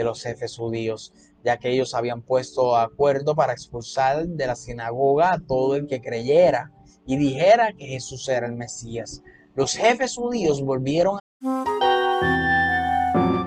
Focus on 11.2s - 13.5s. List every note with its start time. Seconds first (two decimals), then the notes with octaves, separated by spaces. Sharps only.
11.43 C4
11.66 G#4 A#5
11.81 F#4 B4 G5 A#5
12.22 E2 C3 A6
12.67 F#5
13.15 A1 F2 F#3 D6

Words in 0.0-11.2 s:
los jefes judíos ya que ellos habían puesto acuerdo para expulsar de la sinagoga a todo el que creyera y dijera que Jesús era el Mesías. Los jefes judíos volvieron